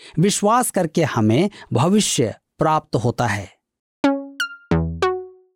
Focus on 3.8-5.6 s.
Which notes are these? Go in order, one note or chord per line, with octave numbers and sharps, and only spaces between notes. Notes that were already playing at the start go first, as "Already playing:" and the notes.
C#4
F6
E2
F#4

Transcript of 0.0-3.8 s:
विश्वास करके हमें भविष्य प्राप्त होता है